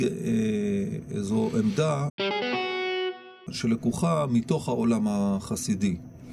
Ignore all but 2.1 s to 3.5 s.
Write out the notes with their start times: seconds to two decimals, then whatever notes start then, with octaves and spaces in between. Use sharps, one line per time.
2.20 G3
2.31 G#4
2.42 B3
2.53 F#4